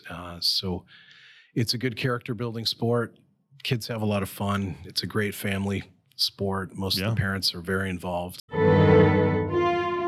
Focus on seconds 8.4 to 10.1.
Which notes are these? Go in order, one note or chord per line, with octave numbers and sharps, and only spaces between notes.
E2 G2 D#3 F#3 A4 B4
F4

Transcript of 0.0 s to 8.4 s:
Uh, so it's a good character building sport. Kids have a lot of fun. It's a great family sport. Most Yeah. of the parents are very involved.